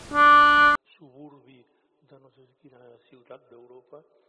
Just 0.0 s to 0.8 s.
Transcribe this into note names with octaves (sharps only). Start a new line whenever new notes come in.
D4